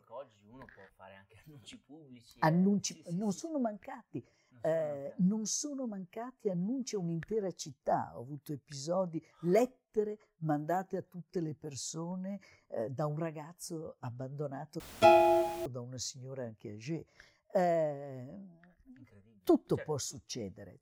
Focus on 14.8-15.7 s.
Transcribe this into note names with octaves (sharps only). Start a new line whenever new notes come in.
F4 E5 G#5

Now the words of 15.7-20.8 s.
da una signora anche âgée. Eh, tutto certo. può succedere,